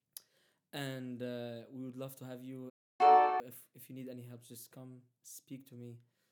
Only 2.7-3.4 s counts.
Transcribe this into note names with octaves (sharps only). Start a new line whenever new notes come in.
D#4 F#4 A4 D5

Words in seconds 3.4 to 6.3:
If if you need any help just come speak to me.